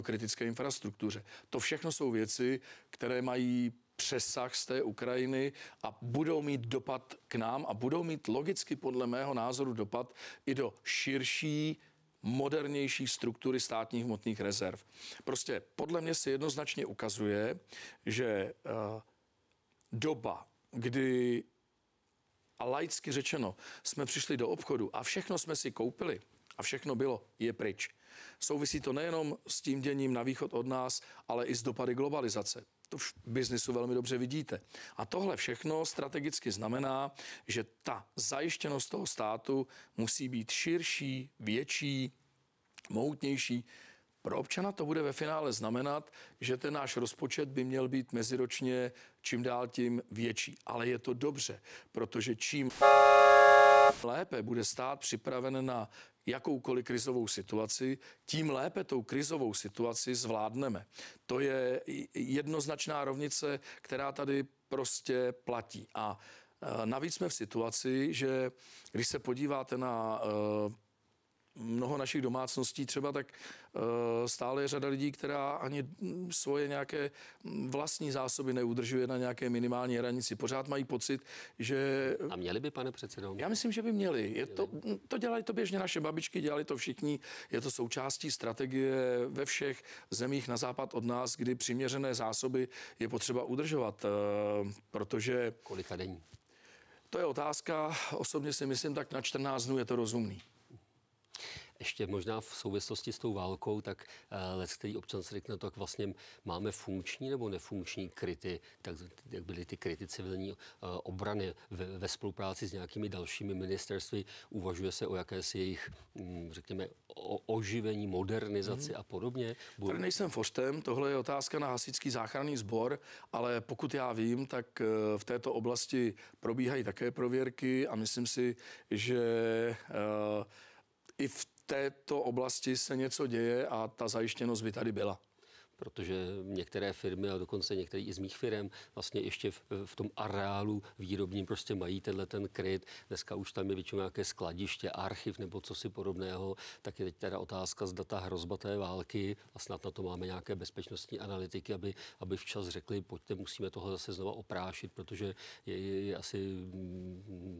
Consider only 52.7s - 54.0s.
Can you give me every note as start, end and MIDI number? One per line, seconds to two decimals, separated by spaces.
52.82 53.89 68
52.82 53.89 73
52.82 53.89 74
52.82 53.89 77
52.82 53.89 80
52.82 53.89 87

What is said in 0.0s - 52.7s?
o kritické infrastruktuře. To všechno jsou věci, které mají přesah z té Ukrajiny a budou mít dopad k nám a budou mít logicky podle mého názoru dopad i do širší modernější struktury státních hmotných rezerv. Prostě podle mě se jednoznačně ukazuje, že uh, doba, kdy a laicky řečeno, jsme přišli do obchodu a všechno jsme si koupili a všechno bylo, je pryč. Souvisí to nejenom s tím děním na východ od nás, ale i s dopady globalizace. To v biznisu velmi dobře vidíte. A tohle všechno strategicky znamená, že ta zajištěnost toho státu musí být širší, větší, mohutnější, pro občana to bude ve finále znamenat, že ten náš rozpočet by měl být meziročně čím dál tím větší. Ale je to dobře, protože čím